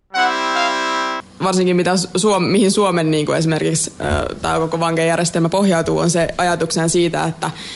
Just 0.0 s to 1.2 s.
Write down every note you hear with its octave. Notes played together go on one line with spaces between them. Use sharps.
G3 C4 E4 G4 F#5
F5